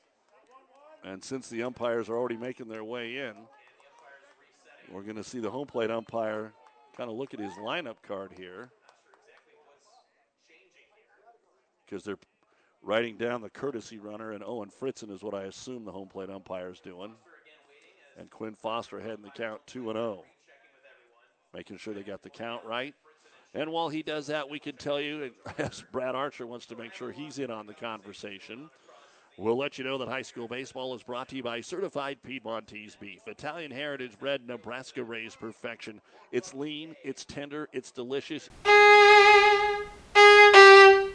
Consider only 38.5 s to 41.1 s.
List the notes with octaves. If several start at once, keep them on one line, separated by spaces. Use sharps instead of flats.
G#4
G#4
G4